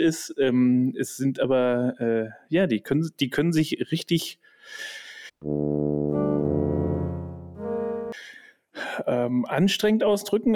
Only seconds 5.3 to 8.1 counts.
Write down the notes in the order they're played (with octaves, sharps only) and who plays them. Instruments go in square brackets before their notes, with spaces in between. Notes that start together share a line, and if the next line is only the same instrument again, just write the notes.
[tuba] D2
[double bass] G3 D4
F2 C#3
G#3 A#3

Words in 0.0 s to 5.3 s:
ist. Ähm, es sind aber, äh, ja, die können, die können sich richtig